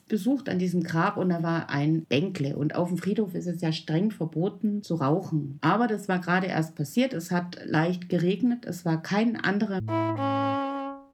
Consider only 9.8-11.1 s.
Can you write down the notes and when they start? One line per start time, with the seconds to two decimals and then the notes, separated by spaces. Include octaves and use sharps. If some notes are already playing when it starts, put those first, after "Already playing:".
Already playing: A2
9.89 E4
10.18 C#4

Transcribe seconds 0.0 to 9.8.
besucht an diesem Grab und da war ein Bänkle. Und auf dem Friedhof ist es ja streng verboten zu rauchen. Aber das war gerade erst passiert. Es hat leicht geregnet. Es war kein anderer